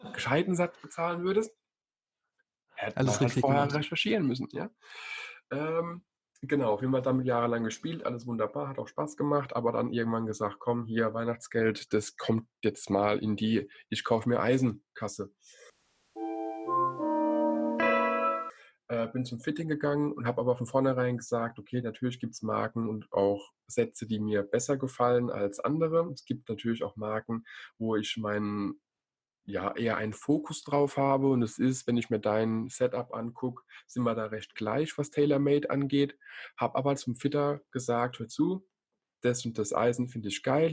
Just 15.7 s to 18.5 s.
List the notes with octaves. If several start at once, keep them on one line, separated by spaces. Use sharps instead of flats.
E4 A4 G5
C3 F4
A#3 C#4 D#4 D5
E4 B4 C#5 E6